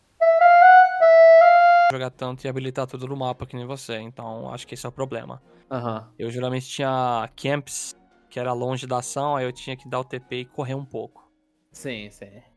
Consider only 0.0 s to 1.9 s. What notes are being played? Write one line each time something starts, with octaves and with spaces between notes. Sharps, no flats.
E5
F5
F#5
E5
F5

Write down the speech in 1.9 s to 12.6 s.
jogar tanto e habilitar tudo no mapa que nem você. Então acho que esse é o problema. Aham. Eu geralmente tinha camps que era longe da ação, aí eu tinha que dar o TP e correr um pouco. Sim, sim.